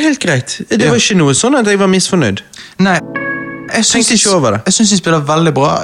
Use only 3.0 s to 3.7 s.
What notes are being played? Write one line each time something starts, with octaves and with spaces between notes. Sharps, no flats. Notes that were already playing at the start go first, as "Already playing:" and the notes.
Already playing: C3 E3 A3 C#4
C#5